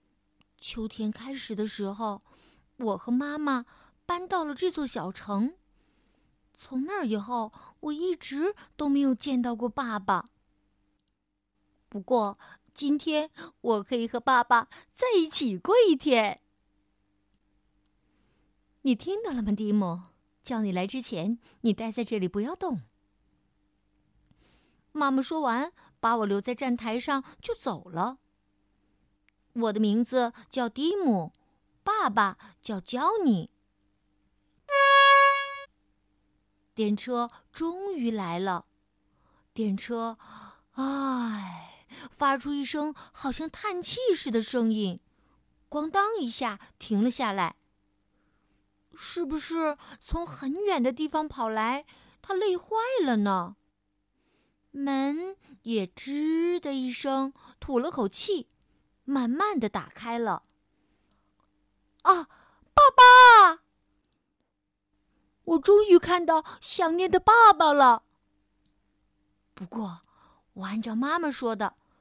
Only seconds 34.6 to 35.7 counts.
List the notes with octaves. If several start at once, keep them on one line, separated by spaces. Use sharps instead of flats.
C#5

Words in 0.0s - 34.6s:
秋天开始的时候，我和妈妈搬到了这座小城。从那儿以后，我一直都没有见到过爸爸。不过今天我可以和爸爸在一起过一天。你听到了吗，蒂姆？叫你来之前，你待在这里，不要动。妈妈说完，把我留在站台上就走了。我的名字叫蒂姆，爸爸叫教你。